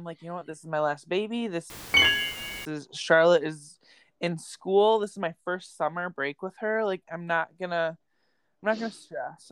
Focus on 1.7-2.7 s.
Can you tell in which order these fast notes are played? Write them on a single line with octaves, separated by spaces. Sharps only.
C#7 F#7 C7 G#6 F7